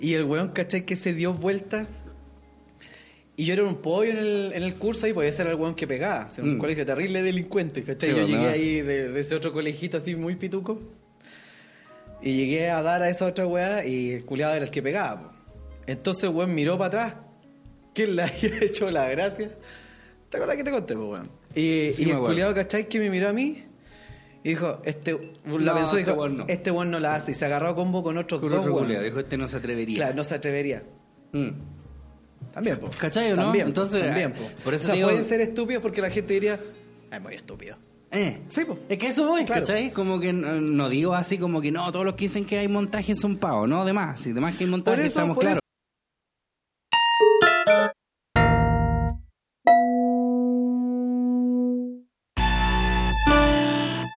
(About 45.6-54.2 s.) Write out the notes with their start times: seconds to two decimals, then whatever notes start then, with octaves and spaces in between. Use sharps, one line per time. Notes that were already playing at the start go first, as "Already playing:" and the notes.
46.93 A#5
47.20 G#4 A4
47.42 F4 E5 E6 A6
47.67 G#3 A4 D#5 F#6 D7
47.78 C#5
48.36 A1 D#2 A#3 F5 A#5
49.67 B3 F5
52.38 G#1 B2 F#3 A5
53.27 B1 D4 E4 D5